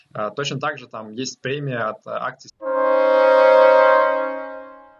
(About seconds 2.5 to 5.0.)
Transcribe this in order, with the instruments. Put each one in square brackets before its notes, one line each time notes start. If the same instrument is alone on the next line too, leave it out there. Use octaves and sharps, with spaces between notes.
[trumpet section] C#4 D#4 C5